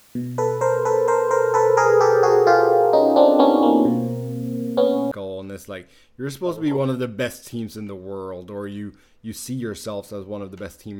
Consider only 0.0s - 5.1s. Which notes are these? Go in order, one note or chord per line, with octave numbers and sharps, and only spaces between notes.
B2
A4 B4
A#4 C5
A4 B4
A#4 C5
A#4 C5
A4 B4
G#4 A#4
G4 A4
F#4 G#4
F4 G4
C#4 D#4
C4 D4
B3 C#4
A#3 C4
B2
B3 C#4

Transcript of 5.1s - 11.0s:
goal and it's like you're supposed to be one of the best teams in the world or you you see yourselves as one of the best team